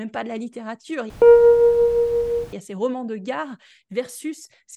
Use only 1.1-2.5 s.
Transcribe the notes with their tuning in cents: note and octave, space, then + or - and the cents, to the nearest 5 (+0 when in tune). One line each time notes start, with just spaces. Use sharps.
A#4 +20